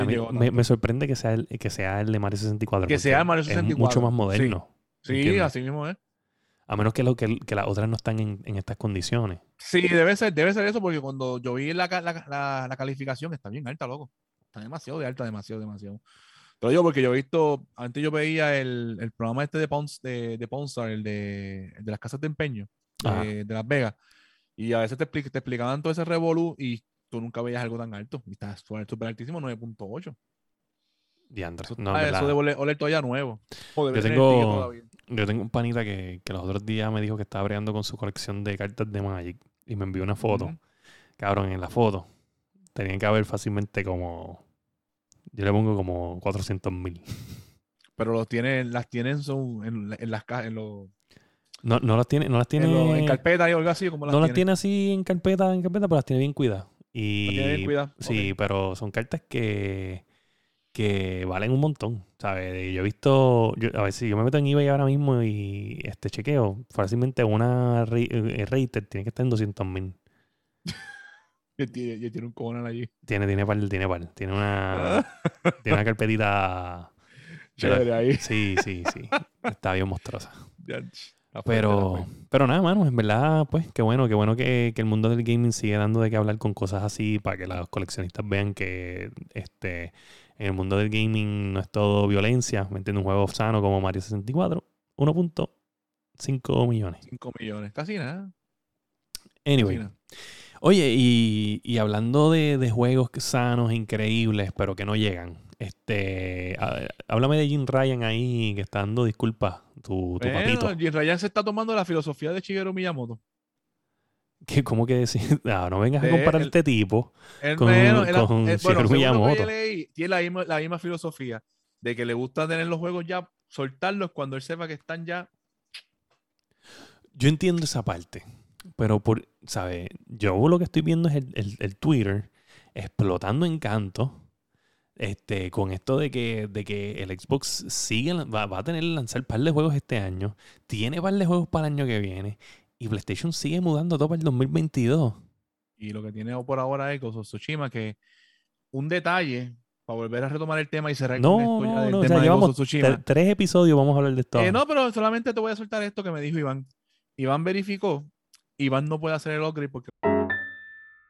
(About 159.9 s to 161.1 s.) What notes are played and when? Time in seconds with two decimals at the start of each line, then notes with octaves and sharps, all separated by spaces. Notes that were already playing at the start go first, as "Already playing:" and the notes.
160.03 F#2 G#3 E5 A#5
160.30 A6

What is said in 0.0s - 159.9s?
Oye, a mí llegó me, sorprende que sea, el, que sea el de Mario 64. Que sea el Mario Es 64, mucho más moderno. sí, así mismo es. A menos que, lo, que, que las otras no están en, en estas condiciones. Sí, debe ser, debe ser eso, porque cuando yo vi la, la, la- la calificación, está bien alta, loco. Está demasiado de alta, demasiado, demasiado. Te lo digo porque yo he visto, antes yo veía el, el programa este de Pawn, de, de Pawn Star, el de, el de las casas de empeño de, de Las Vegas, y a veces te, expli- te explicaban todo ese revolú y tú nunca veías algo tan alto. Y está súper altísimo, 9.8. Diantre. Eso, No, ah, eso debe oler, oler todavía nuevo. Debe Yo tengo-. Yo tengo un panita que, que los otros días me dijo que estaba breando con su colección de cartas de Magic y me envió una foto. Cabrón, en la foto tenían que haber fácilmente como. Yo le pongo como 400 mil. Pero los tiene, las tienen son en, en las ca- en los No, no las tiene, no las tiene. en, en carpeta y algo así, como las no las tiene. así en carpeta, en carpeta, pero las tiene bien cuidadas. Y, Las tiene bien cuidadas, Sí, pero son cartas que, que valen un montón, ¿sabes? Yo he visto, yo- a ver si yo me meto en eBay ahora mismo y este chequeo, fácilmente una ra- eh, rated tiene que estar en 200 mil. Y tiene, un cojonal allí. Tiene, tiene par, tiene par. Tiene una, tiene una carpetita. Chévere ahí. Sí, sí, sí. Está bien monstruosa. Ya, Pero, pero nada, mano, en verdad, pues, qué bueno, qué bueno que, que el mundo del gaming sigue dando de qué hablar con cosas así para que los coleccionistas vean que este en el mundo del gaming no es todo violencia, ¿me entiendes? Un juego sano como Mario 64, 1.5 millones. 5 millones. Casi nada. Anyway, Casi nada. Oye, y, y hablando de, de juegos sanos, increíbles, pero que no llegan, este, a- háblame de Jim Ryan ahí que está dando disculpas, tu, tu Bueno, papito. Jim Ryan se está tomando la filosofía de Shigeru Miyamoto. que ¿Cómo que decir? Ah, no vengas a comparar el- este tipo. Él, Con- él- con eh, Shigeru bueno, Miyamoto. leí, tiene la misma, la misma filosofía de que le gusta tener los juegos ya, soltarlos cuando él sepa que están ya. Yo entiendo esa parte, pero por, ¿sabes? Yo lo que estoy viendo es el, el- el Twitter explotando encanto. Este, con esto de que, de que el Xbox sigue, va, va a tener lanzar un par de juegos este año, tiene par de juegos para el año que viene, y PlayStation sigue mudando todo para el 2022. Y lo que tiene por ahora es of Tsushima, que un detalle, para volver a retomar el tema y cerrar No, con esto ya no, del no, o tema sea, de llevamos tres episodios, vamos a hablar de esto. Eh, no, pero solamente te voy a soltar esto que me dijo Iván. Iván verificó Iván no puede hacer el upgrade porque